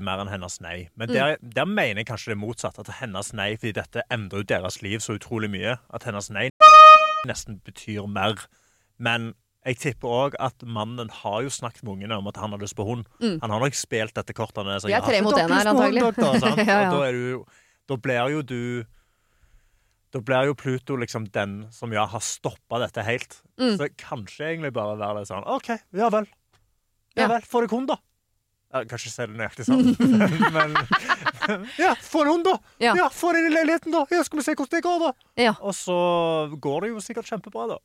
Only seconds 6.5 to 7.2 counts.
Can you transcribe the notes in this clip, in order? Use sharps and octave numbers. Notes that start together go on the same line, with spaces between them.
D#5
D#6
D#5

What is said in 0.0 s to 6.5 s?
mer enn hennes nei. Men der, der mener jeg kanskje det motsatte. motsatt. At hennes nei, fordi dette endrer jo deres liv så utrolig mye, at hennes nei